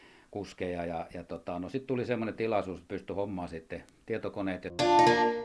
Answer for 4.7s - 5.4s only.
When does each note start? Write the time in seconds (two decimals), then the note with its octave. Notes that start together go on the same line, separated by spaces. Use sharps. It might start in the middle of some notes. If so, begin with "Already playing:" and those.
Already playing: F2
4.79 D4 F4
4.99 D#4
5.07 A#3 D4